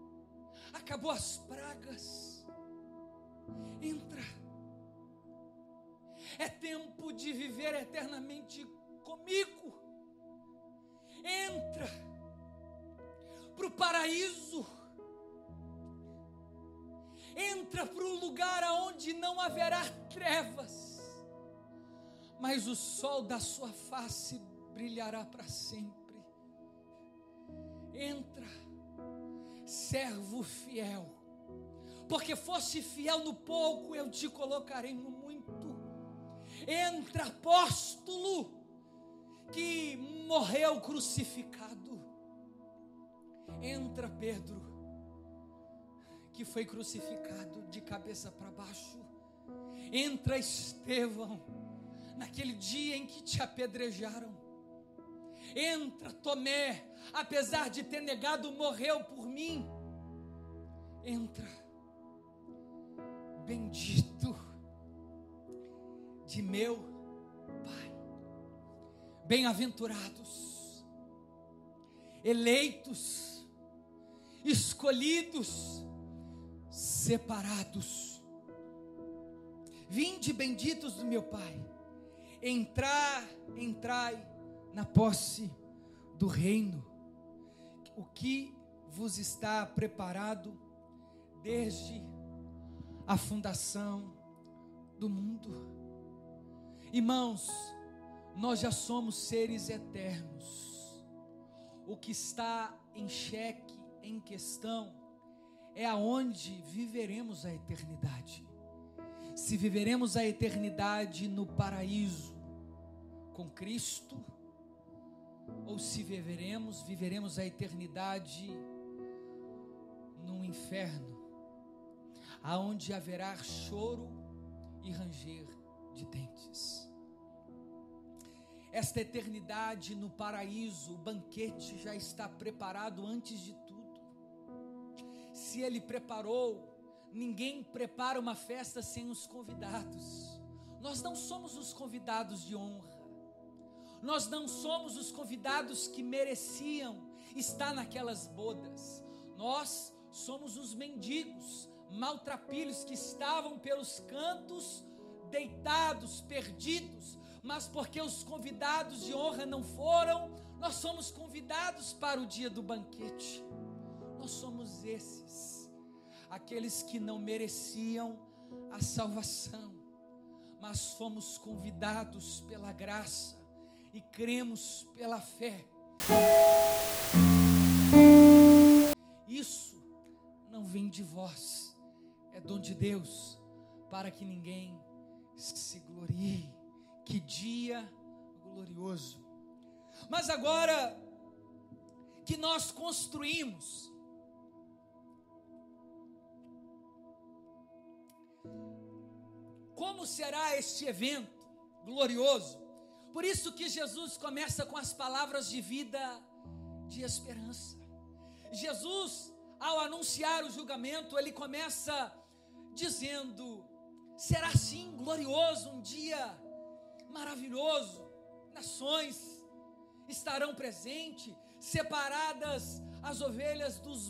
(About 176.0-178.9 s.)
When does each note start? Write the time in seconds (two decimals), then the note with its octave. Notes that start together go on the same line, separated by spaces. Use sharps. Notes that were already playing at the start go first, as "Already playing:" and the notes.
176.09 G#4 E5 G#5
177.14 F2
177.93 D4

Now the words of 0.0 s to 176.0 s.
Acabou as pragas. Entra. É tempo de viver eternamente comigo. Entra para o paraíso. Entra para um lugar aonde não haverá trevas, mas o sol da sua face brilhará para sempre. Entra, servo fiel, porque fosse fiel no pouco, eu te colocarei no muito. Entra, apóstolo, que morreu crucificado Entra Pedro, que foi crucificado de cabeça para baixo. Entra Estevão, naquele dia em que te apedrejaram. Entra Tomé, apesar de ter negado, morreu por mim. Entra, bendito de meu Pai. Bem-aventurados, eleitos, escolhidos, separados. Vinde benditos do meu Pai, entrar, entrai na posse do reino, o que vos está preparado desde a fundação do mundo. Irmãos, nós já somos seres eternos. O que está em xeque em questão é aonde viveremos a eternidade. Se viveremos a eternidade no paraíso com Cristo, ou se viveremos, viveremos a eternidade no inferno, aonde haverá choro e ranger de dentes. Esta eternidade no paraíso, o banquete já está preparado antes de tudo se ele preparou, ninguém prepara uma festa sem os convidados. Nós não somos os convidados de honra. Nós não somos os convidados que mereciam estar naquelas bodas. Nós somos os mendigos, maltrapilhos que estavam pelos cantos, deitados, perdidos, mas porque os convidados de honra não foram, nós somos convidados para o dia do banquete. Nós somos esses, aqueles que não mereciam a salvação, mas fomos convidados pela graça e cremos pela fé.